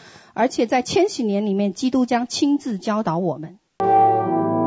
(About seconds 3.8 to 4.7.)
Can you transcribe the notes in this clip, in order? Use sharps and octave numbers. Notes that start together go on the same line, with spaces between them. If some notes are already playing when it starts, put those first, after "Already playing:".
Already playing: A2 F#3 A3 G4
A2 E3 G3 B3 E4